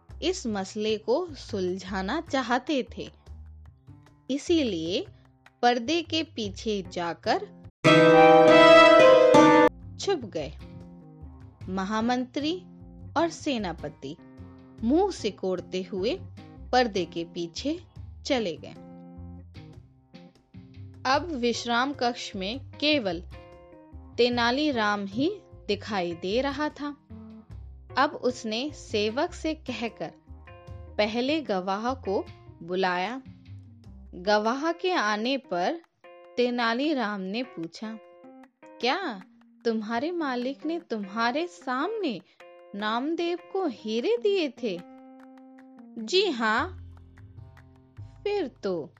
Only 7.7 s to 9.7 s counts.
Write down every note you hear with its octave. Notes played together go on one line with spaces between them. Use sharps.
E3 D#4 E5
G5
D#4 E4 E5
B4 C5
D4 D#4 B4